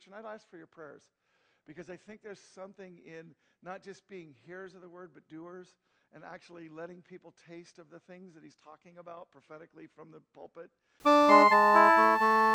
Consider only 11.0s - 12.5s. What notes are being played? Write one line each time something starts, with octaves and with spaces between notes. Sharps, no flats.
D4 D6
G#3 C6
G#3 A5
E4
A3
A3